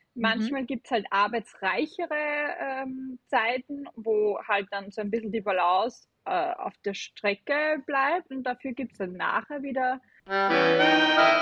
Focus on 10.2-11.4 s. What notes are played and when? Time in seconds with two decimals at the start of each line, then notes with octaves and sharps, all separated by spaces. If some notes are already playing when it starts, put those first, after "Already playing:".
10.29 G3
10.49 E3 B3 C#4
10.80 D#4 G5
11.18 E4 D#5 F6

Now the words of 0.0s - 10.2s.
manchmal mhm. gibt es halt arbeitsreichere ähm, Zeiten, wo halt dann so ein bisschen die Balance äh, auf der Strecke bleibt und dafür gibt es dann nachher wieder